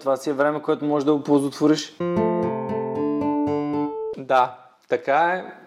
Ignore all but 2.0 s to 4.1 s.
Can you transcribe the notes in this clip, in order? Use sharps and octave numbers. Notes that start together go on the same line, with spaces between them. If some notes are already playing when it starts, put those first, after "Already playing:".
Already playing: F3
A3
C3
A3
D3
D4
D3
A4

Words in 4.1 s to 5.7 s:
Да, така е.